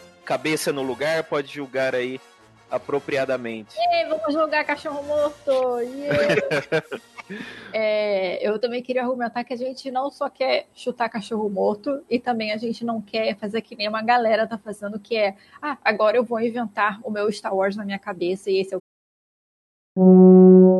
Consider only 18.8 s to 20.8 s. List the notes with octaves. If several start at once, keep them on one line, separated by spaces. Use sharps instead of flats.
F#3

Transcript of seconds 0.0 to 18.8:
cabeça no lugar, pode julgar aí apropriadamente. Ei, vamos jogar cachorro morto! Yeah. É, eu também queria argumentar que a gente não só quer chutar cachorro morto, e também a gente não quer fazer que nem uma galera tá fazendo, que é ah, agora eu vou inventar o meu Star Wars na minha cabeça e esse é o